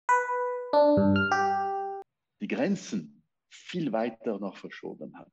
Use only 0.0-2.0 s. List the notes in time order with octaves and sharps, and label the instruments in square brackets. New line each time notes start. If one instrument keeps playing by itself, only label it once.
[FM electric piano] B4
D4
G2
F6
G4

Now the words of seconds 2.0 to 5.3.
die Grenzen viel weiter noch verschoben hat,